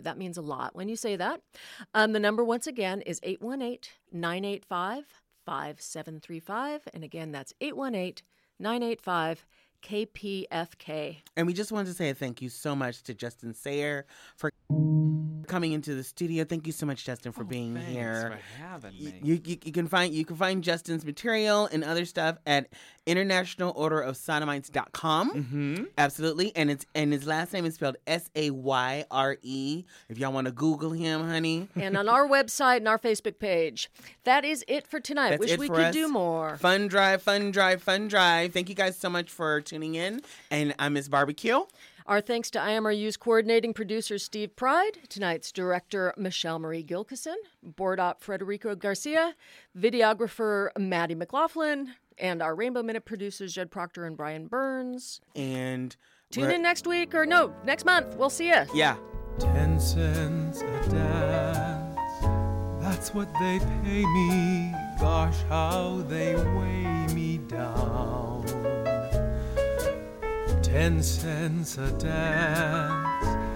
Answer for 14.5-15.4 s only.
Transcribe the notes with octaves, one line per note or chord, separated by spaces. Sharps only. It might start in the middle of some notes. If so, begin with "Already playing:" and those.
D#3